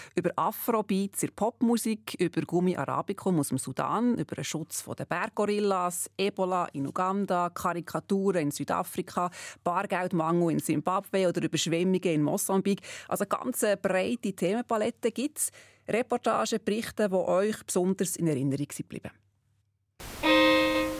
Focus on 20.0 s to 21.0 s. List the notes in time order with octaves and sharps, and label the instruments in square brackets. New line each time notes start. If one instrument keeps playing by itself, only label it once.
[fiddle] D#4 C5